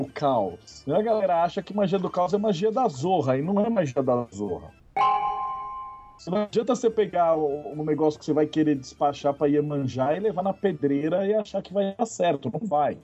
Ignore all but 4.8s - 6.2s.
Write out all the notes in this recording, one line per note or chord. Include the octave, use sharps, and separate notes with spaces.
G5 G#5 C6